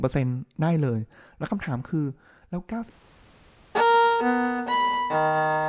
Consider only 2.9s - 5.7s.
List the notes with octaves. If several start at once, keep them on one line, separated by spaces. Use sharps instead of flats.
A#4
B3
B5
D#3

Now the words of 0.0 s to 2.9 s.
1%ได้เลย แล้วคำถามคือแล้ว